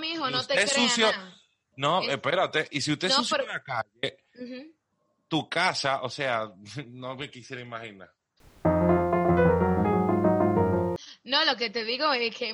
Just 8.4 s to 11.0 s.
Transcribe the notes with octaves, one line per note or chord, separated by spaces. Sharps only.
F2 D#4
F3
F4
F3
F3 F4
F2 F4
B4
F2 A#4
F#3 A#4
G#2
G#4
F#3
G#2 F4
F#3 D#4
G#2 F4
F#2 A#4
F3